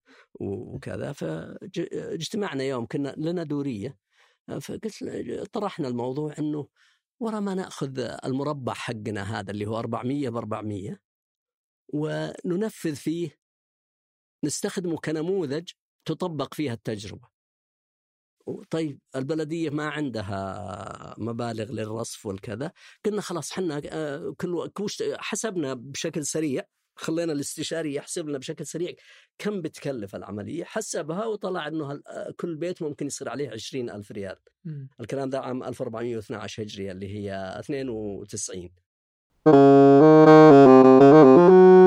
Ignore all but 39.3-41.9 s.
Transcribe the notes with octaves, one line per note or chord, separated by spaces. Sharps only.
D#3
C#3
D#3
D#3
C#3
C3
C3
C#3
D#3
C3
F3
F#3